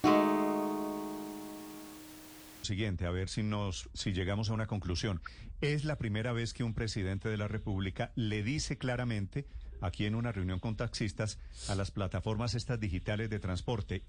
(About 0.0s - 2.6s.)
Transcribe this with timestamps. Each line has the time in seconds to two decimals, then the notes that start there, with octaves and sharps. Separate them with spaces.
0.04 G#3 A3 D#4 F#4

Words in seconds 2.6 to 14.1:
siguiente, a ver si nos si llegamos a una conclusión. Es la primera vez que un presidente de la República le dice claramente aquí en una reunión con taxistas a las plataformas estas digitales de transporte,